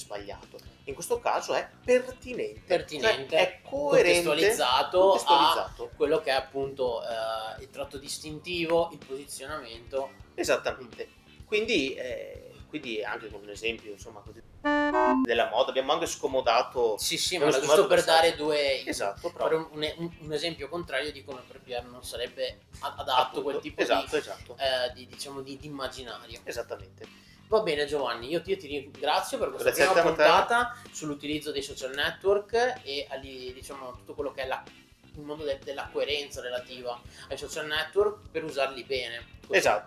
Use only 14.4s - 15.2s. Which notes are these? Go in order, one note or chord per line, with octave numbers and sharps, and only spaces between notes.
D4 D5
D#4 F#4 A5 B5
C4